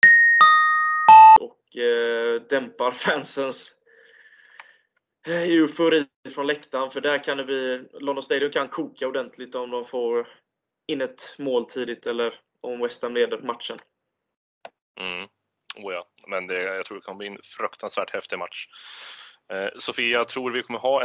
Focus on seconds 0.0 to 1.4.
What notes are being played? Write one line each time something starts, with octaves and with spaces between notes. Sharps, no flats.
A#6
D#6
A5